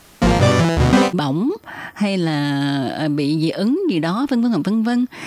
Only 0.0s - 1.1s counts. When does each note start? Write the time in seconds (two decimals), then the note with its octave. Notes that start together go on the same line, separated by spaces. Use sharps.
0.22 G#1 F3 A#3
0.40 G2 B2 D5
0.60 E3
0.77 D2 B2
0.93 G3 B3 C4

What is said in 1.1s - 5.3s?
bỏng hay là ờ, bị dị ứng gì đó, vân vân vân vân.